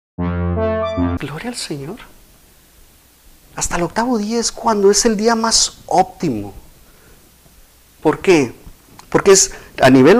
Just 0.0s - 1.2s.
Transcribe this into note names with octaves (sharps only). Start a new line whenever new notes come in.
F2
A3
D6
F2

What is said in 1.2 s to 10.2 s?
gloria al Señor? Hasta el octavo día es cuando es el día más óptimo. ¿Por qué? Porque es, a nivel